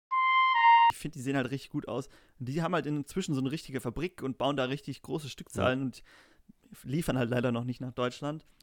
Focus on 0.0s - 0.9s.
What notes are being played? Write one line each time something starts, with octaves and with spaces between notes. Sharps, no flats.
C6
A#5